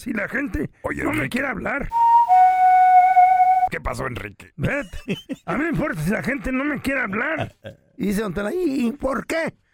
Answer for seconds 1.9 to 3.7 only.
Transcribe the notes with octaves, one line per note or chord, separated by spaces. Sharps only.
A#5
F#5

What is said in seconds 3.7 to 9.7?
¿Qué pasó, Enrique? A mí me importa si la gente no me quiere hablar. Y dice Don Tela. ¿Y, y por qué?